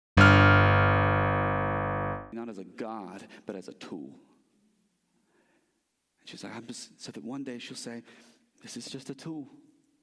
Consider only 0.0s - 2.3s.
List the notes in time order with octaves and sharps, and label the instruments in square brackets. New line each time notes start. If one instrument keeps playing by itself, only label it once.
[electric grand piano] G1 F6 [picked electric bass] G2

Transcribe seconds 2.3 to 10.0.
not as a God, but as a tool. And she's like, I'm just, so that one day she'll say, this is just a tool.